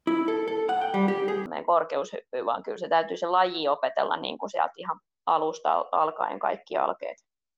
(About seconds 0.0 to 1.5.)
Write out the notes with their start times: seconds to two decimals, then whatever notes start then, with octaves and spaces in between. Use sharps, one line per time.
0.07 E4
0.28 A4
0.48 A4
0.69 F#5
0.81 G5
0.94 G3
1.08 G4
1.28 G#4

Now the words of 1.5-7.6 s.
mä menen korkeushyppyyn, vaan kyllä se täytyy se laji opetella niin kuin sieltä ihan alusta alkaen kaikki alkeet